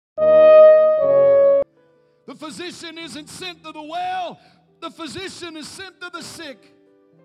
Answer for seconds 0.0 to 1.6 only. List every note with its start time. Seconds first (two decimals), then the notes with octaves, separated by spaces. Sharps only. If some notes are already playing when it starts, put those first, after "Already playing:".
0.17 D#2 D#3 D#5
0.97 F#2 C#3 C#5